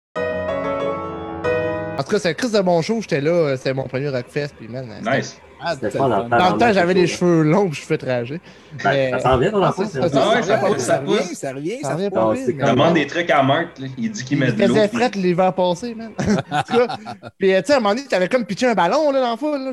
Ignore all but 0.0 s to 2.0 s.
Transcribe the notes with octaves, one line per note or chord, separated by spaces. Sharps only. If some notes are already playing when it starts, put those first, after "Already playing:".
F#2 B4 D#5
F#2
C#3 C#5 E5
F#2 A4 C#5
E3 A4 C#5
E3
E2
E2
G#2 B4 D#5
E3